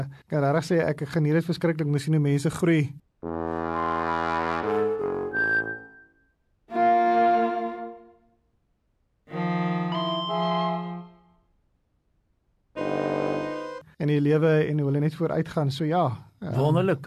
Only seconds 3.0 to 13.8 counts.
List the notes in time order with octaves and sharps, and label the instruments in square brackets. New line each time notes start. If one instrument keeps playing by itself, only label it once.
[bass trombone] E2
[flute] C6
B5
[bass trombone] G#2 [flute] A4
[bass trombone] F#1 [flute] G#4
[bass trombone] A1 [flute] G6
[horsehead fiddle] A#3 F4
[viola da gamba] D#3 F3
[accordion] E4 [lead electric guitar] B5 C6
[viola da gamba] F3 [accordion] G#4 E5
[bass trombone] G1 [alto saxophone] D#4 [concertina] B4 C5